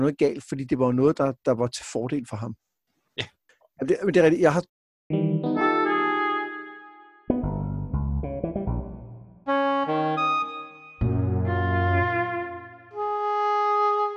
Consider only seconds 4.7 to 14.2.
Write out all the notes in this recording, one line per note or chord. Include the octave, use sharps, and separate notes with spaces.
D#3 E3 G3
B3 D#4
D#4 F4 G4 A4
G#4
B3
G1
C#2
C#3
E3
G3
A#1
C#4
D#3
D#6
F#2 A#2
F4
G#4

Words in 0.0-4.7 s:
noget galt, fordi det var noget, der, der var til fordel for ham. Ja. Det, det er rigtigt. Jeg har,